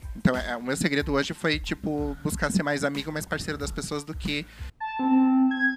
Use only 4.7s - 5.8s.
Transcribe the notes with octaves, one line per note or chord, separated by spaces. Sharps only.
A5
C4
G#6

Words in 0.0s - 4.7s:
Então, é, o meu segredo hoje foi, tipo, buscar ser mais amigo, mais parceiro das pessoas do que